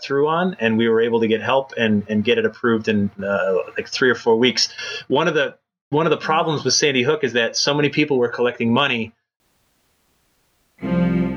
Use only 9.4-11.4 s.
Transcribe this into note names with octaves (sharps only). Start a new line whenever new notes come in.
C2 F3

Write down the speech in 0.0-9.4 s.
through on, and we were able to get help and and get it approved in uh, like three or four weeks. One of the one of the problems with Sandy Hook is that so many people were collecting money